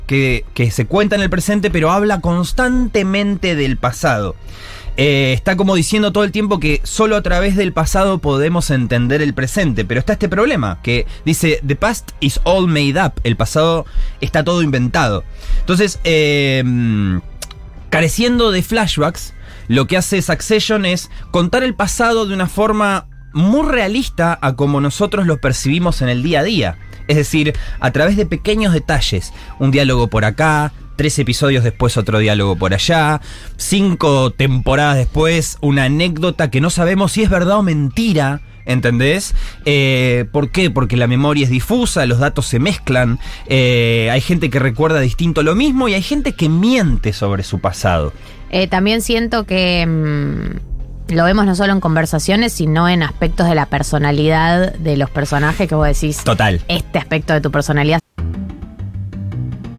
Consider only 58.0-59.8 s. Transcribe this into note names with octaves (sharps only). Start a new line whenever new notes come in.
E2
G3
D4
A3
G2
G2
G2
B1
G#3
A#3